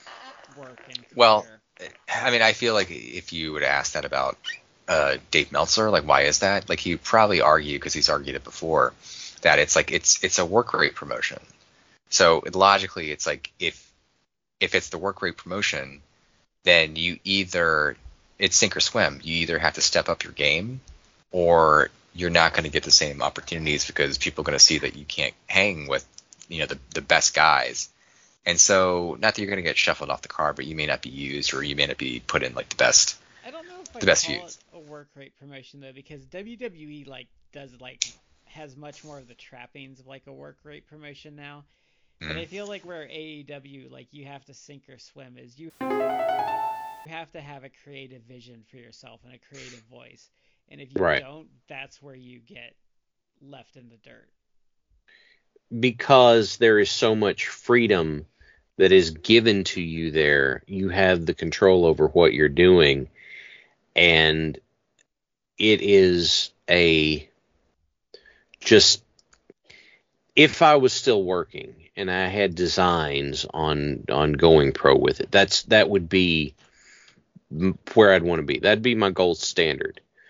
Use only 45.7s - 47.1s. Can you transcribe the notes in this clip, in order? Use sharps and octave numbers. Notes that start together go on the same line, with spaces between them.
C4
G#4
E5
F#5
E5
F#5
G#5
A5